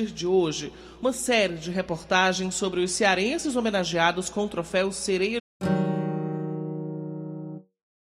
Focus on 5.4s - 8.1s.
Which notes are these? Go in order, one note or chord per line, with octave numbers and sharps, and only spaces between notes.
D#3 F#3 G3